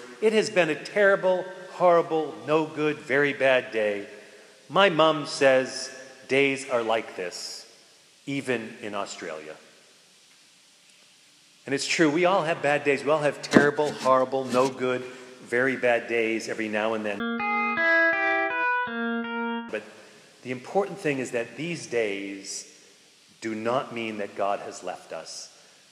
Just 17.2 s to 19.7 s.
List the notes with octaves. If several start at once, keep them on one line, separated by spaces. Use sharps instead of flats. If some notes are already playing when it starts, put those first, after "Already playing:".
Already playing: A#3
G#4
E4
G4
B4
A#3
A#4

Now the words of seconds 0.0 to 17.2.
It has been a terrible, horrible, no good, very bad day. My mom says days are like this, even in Australia. And it's true, we all have bad days. We all have terrible, horrible, no good, very bad days every now and then.